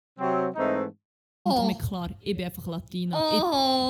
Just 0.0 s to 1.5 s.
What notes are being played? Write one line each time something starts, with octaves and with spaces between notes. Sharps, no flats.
C3 F#3 C4
G#2 E3 A3 C4 D#4